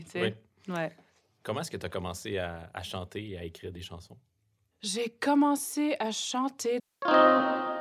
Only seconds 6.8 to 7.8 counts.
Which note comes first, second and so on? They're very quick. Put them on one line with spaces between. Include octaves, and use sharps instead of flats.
C#5 F4 D#4 C4 D#5